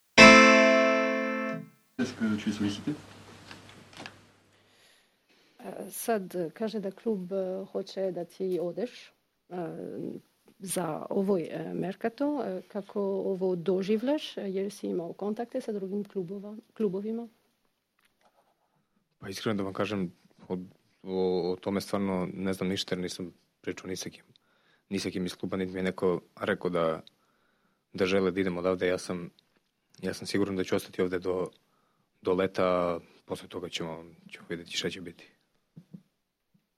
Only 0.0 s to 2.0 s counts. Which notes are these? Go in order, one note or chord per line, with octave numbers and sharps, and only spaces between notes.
A3 C4 E4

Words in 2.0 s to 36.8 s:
Est-ce que tu es sollicité? Sad kaže за овој меркато, како ово доживлеш, јер си имал контакти со другим клубова, клубовима? Па искрено да вам кажам, од, о, о томе стварно не знам ништо, не сум причал ни секим. Ни секим из клуба, нит ми некој реко да да желе да идем одавде, јас сум јас сум сигурен да ќе остати овде до до лета, после тога ќе ќе видите што ќе биде.